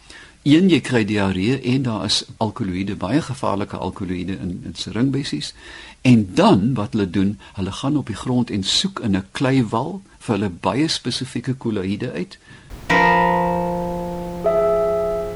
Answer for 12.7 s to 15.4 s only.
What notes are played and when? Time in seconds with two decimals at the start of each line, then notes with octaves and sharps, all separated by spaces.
12.90 F3 A#4 B4
14.44 G#4 E5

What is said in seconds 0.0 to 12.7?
een jy kry diarree en daar is alkaloïde, baie gevaarlike alkaloïde in in seringbessies. En dan wat hulle doen, hulle gaan op die grond en soek in 'n kleiwal vir hulle baie spesifieke koloïde uit.